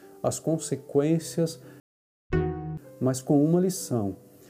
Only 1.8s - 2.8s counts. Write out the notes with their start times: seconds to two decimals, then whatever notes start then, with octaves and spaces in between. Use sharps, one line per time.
2.33 E2 D#3 F#4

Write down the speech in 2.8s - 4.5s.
mas com uma lição.